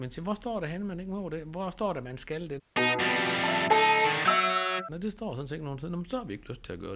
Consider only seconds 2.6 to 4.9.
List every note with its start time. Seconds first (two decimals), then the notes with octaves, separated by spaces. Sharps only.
2.77 B2 D#4
2.99 F2 G3
3.44 E5 A5
3.70 C#2 D#4 A4
4.04 D3 D#3
4.25 F#3 E5 E6 G6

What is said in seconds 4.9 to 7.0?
Når det står sådan set nogen tid, så har vi ikke lyst til at gøre